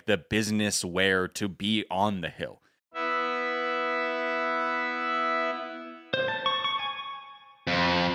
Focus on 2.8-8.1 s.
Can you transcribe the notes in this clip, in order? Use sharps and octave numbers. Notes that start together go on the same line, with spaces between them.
B3 E4 E5
C5
A5
C#6
C#6
G#5
F2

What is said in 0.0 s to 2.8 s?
the business wear, to be on the hill.